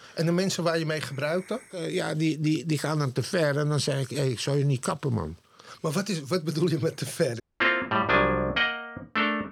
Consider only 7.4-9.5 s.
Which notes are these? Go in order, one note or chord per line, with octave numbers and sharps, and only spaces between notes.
A#3 C4 E4 F4 A4
A2 G3
C2 F3 F#3 D4 G#5
A#3 D#5 F#5 G5
A3 D4 A4 A#4